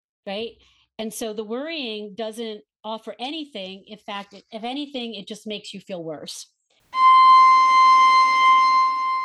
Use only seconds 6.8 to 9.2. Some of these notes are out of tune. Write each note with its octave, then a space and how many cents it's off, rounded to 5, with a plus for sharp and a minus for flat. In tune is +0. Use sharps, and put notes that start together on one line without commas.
C6 -5